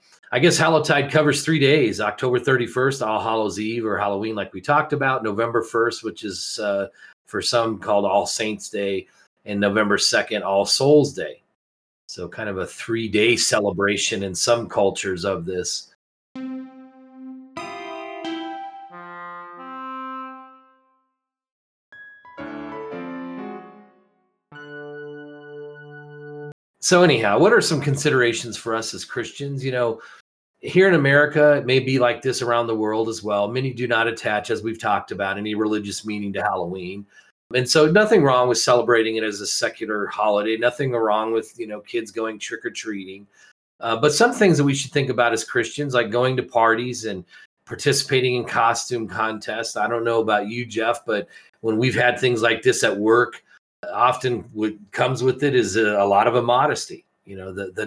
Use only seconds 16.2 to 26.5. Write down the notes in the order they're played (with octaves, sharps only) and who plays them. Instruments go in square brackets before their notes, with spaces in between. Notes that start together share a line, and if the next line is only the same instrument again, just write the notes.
[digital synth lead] C4
[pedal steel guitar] E4 F4 G4 [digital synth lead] D#6
[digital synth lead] E4 [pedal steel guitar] G5
[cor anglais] F3
C4
[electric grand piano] G#6
B5
D2 D4 E4 C#5 F6
A4 B5
F3 C4 D5 F5
G#3 F#4
[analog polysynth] D3 F#6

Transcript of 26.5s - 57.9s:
So anyhow, what are some considerations for us as Christians? You know, here in America, it may be like this around the world as well. Many do not attach, as we've talked about, any religious meaning to Halloween. And so nothing wrong with celebrating it as a secular holiday, nothing wrong with, you know, kids going trick or treating. Uh, but some things that we should think about as Christians, like going to parties and participating in costume contests. I don't know about you, Jeff, but when we've had things like this at work, often what comes with it is a, a lot of immodesty you know the the